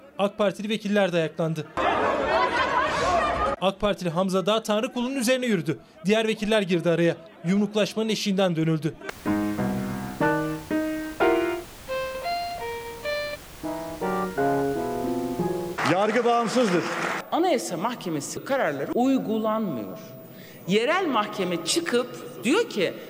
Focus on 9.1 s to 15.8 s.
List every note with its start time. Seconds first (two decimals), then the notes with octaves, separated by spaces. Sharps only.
9.26 G#2 D#4
9.58 C2 B2
10.20 D#3 D5 A5 F#6
10.71 D#4
11.20 E4 F4 G4 A#4 F5 F#5
11.89 C5
12.23 F5
12.59 A#4
13.04 D5
13.63 E3 D#4
14.01 D3 F#3 G4 A#4 D5
14.38 C#3 F3 G#3 G#4 F5 F#6
14.75 B2 F3 E4
15.04 C4 F4
15.39 E3 F#3 F4 G#4